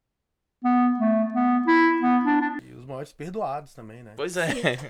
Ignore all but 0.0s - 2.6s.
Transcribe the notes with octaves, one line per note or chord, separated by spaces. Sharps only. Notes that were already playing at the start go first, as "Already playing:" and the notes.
B3
A3
B3
E4
B3
D4
D4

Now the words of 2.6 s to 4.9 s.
E os maiores perdoados também, né? Pois é.